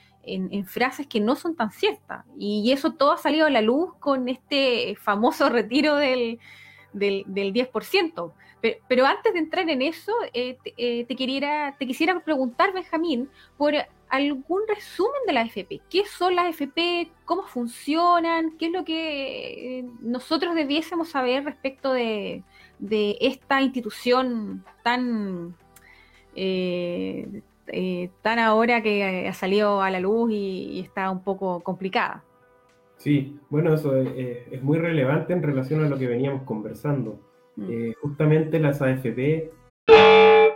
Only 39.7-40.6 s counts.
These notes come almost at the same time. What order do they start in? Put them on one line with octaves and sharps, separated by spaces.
A4 G#5 D5